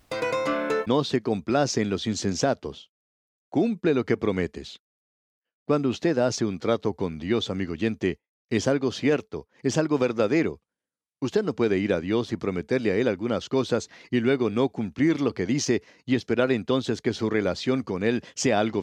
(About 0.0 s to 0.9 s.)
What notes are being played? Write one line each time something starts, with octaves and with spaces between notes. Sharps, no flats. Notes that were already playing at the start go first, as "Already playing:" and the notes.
A2 C5
B4
C5
F#3 A3 D4
A4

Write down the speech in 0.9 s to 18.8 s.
no se complace en los insensatos. Cumple lo que prometes. Cuando usted hace un trato con Dios, amigo oyente, es algo cierto, es algo verdadero. Usted no puede ir a Dios y prometerle a Él algunas cosas y luego no cumplir lo que dice y esperar entonces que su relación con Él sea algo